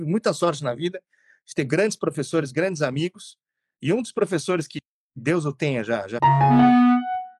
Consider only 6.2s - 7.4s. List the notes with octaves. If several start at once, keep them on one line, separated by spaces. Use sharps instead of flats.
C#3 A#5
G#5
B3
F#5